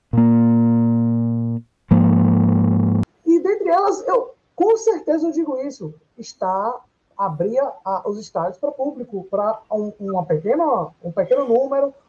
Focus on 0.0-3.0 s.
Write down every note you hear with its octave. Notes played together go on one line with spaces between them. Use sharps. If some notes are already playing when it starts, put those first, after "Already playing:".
A#2 A#3
G#2 F3 A#3